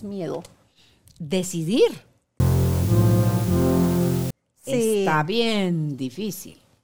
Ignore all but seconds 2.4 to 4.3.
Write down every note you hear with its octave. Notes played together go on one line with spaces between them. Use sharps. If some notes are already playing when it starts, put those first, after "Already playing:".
Already playing: F1 F2 C3
B1 A2 F3
F1 F2 C3 F3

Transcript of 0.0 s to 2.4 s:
miedo, decidir